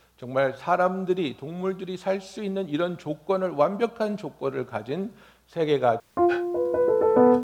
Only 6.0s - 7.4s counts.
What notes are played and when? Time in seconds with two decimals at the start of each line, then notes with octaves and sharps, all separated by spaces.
6.17 F4
6.54 B4
6.74 B4
6.88 A4
7.01 A4
7.16 B3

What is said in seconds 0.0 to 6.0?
정말 사람들이 동물들이 살수 있는 이런 조건을 완벽한 조건을 가진 세계가